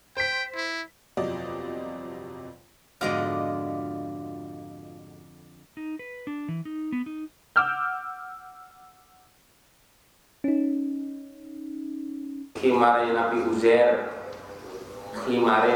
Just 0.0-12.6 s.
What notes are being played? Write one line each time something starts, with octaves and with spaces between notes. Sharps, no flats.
C5 G5 B6
E4
G1 F2 C3 F#3 D5 D#5
B1 F2 G#2 B2 D3 F4 D#5 D6
D#4
B4
D4
E3
D#4
B3
D#4
F#5 D6 E6 F6 G6
C#4 D#4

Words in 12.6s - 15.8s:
khimare Nabi Uzair khimare